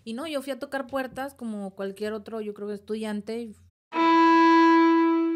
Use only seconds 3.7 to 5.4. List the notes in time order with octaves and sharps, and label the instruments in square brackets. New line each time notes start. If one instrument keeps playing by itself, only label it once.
[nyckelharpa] E4